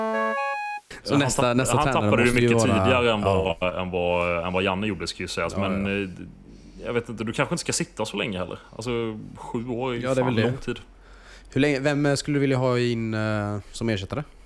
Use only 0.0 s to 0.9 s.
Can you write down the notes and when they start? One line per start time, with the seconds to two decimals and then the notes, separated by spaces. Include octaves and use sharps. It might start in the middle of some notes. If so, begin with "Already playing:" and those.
Already playing: A3
0.13 C#5
0.37 G#5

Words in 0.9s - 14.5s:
Så han nästa, tapp- nästa han tappade ju mycket vara... tidigare än, ja. vad, än, vad, än vad Janne gjorde, ska ju sägas. Ja, Men ja. Jag vet inte, du kanske inte ska sitta så länge heller. Alltså sju år är Ja, fan lång tid. Hur länge, vem eh, skulle du vilja ha in eh, som ersättare?